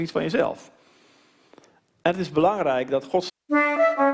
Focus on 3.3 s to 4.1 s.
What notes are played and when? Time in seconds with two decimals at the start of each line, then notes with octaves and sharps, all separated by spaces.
3.51 D4
3.77 E5
3.97 C#4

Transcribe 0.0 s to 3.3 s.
iets van jezelf. En het is belangrijk dat Gods